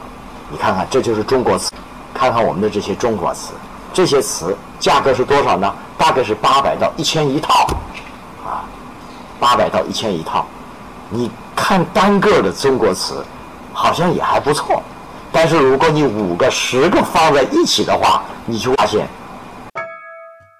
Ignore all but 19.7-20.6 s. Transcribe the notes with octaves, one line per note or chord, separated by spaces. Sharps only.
E5 D#6 E6 G#6 C#7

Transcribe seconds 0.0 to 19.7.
你看看，这就是中国瓷，看看我们的这些中国瓷。这些瓷价格是多少呢？大概是八百到一千一套，啊，八百到一千一套。你看单个的中国瓷，好像也还不错。但是如果你五个、十个放在一起的话，你就发现，